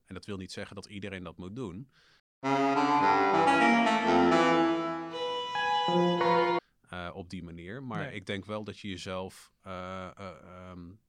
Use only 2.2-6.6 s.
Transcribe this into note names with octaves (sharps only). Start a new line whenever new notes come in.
C#3
D3
G2
E3
C#4
A#3
A3
F2
E3
B4
G#5
F3
F4 B4 A#5 C#6